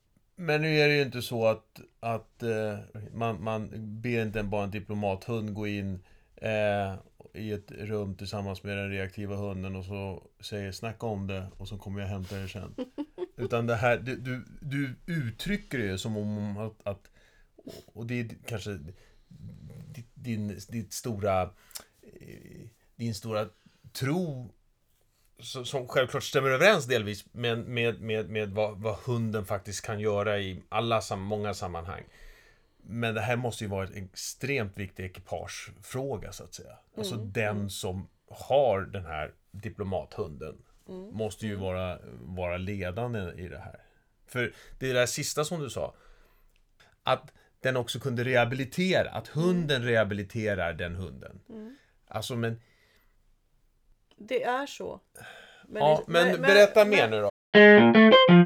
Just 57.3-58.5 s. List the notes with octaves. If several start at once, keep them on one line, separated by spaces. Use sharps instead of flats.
G#3
A#2
A3
C5
F3